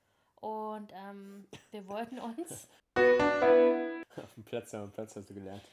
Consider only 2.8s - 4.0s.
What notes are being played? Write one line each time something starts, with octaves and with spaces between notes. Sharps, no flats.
B3 F#4
D4
B3 E4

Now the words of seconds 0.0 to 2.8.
Und ähm, wir wollten uns.